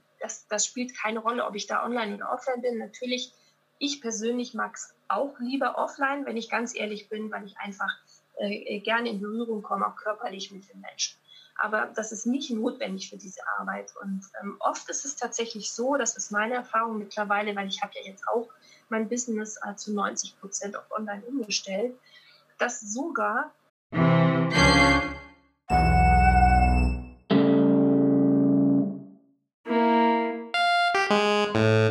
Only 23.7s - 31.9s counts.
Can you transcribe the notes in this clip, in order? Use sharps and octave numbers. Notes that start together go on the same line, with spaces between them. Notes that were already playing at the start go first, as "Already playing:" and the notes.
C3 E3
C#2 F3 C#4 D4 G6 C7
B1 E2 F#5 E7
C#3 G3 A3
A#3 E4
F5
G4
G#3
A2